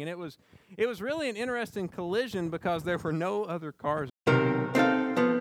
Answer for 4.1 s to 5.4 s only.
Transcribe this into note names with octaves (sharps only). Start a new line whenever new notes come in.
B1 C3 D#3 A#4
C4 D#4 A4 F5
F3 B3